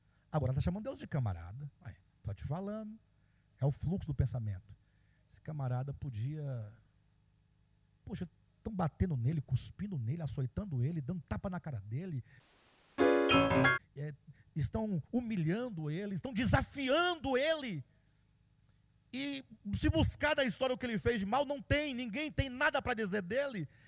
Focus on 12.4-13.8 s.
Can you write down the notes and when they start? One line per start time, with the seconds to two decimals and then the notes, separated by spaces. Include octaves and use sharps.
12.98 C#4 F4 G#4 B4 D5
13.29 A1 C#4 E6 D#7 F7 G7
13.50 A1 C3
13.64 C#6 F6 G6 G#6 C7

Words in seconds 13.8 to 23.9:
é, estão humilhando ele, estão desafiando ele. E se buscar da história o que ele fez de mal, não tem, ninguém tem nada para dizer dele.